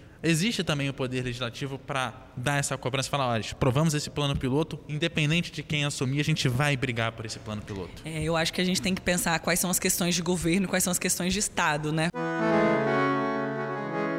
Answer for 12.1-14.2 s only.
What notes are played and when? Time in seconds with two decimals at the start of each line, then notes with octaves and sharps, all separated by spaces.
12.15 E3 B3 B4
12.38 A3 A4
12.51 G#3 G#4
12.63 C#3
12.86 C#4 F#4
13.10 A3
13.34 C#3
13.57 C#4 F#4
13.68 F#4
13.75 G#3 G#4
13.81 E3
13.93 G#3 G#4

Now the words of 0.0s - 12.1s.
existe também o poder legislativo para dar essa cobrança e falar, olha, provamos esse plano piloto, independente de quem assumir, a gente vai brigar por esse plano piloto. É, eu acho que a gente tem que pensar quais são as questões de governo, quais são as questões de Estado, né?